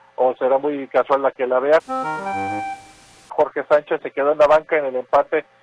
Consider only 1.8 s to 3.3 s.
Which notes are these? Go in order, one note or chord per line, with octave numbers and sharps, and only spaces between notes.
C4
D#3 A#4
G3
G5
G2
G#2